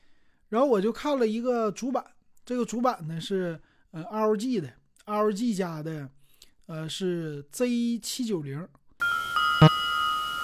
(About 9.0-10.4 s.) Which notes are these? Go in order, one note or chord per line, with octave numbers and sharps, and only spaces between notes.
F6
E6
D#6
D#3 D#6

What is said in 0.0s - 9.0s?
然后我就看了一个主板，这个主板呢是 呃 LG 的，LG 家的，呃是 Z 七九零